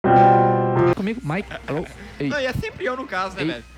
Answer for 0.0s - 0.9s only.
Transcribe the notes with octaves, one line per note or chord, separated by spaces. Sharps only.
B2 G3 C4 F4
C3 F3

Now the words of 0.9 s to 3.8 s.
comigo. Mike? Alô? Ei, Não, e é sempre eu no caso, né, ei. velho?